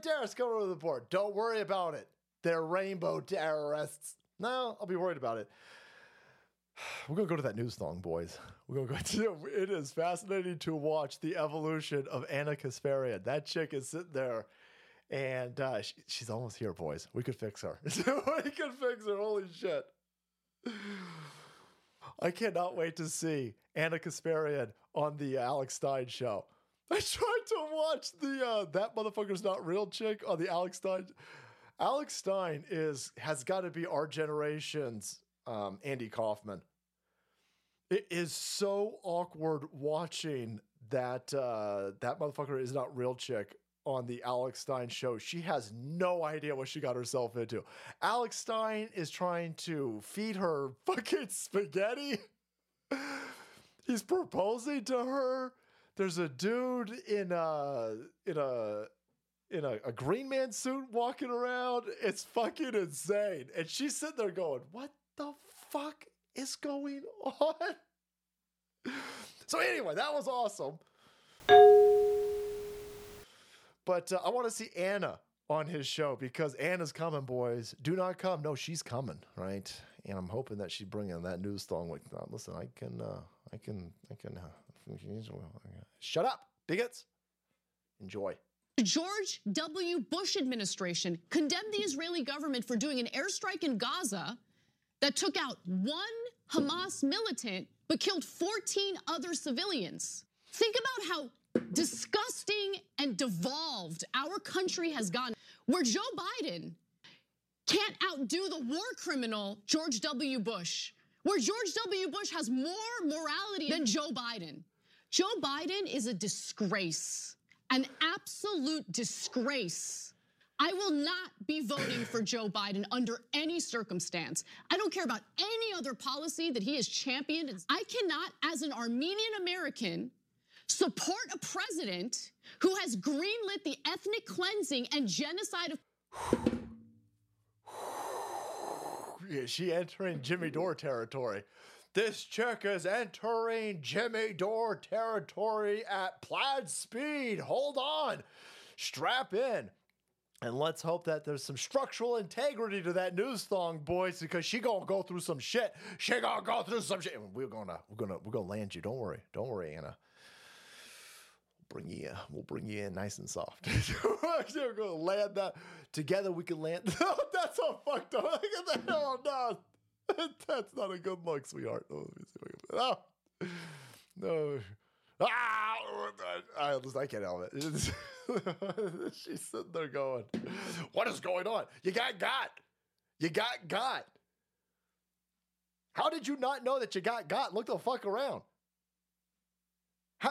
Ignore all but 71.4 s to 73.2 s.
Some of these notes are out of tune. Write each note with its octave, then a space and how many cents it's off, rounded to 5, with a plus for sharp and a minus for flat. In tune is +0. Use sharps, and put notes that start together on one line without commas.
G#4 -5 F#5 -35